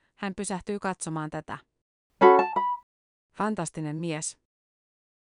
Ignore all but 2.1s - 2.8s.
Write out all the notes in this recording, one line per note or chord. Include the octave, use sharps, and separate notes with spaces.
C#4 F#4 A4 B5
A5
B5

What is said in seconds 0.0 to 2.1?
hän pysähtyy katsomaan tätä.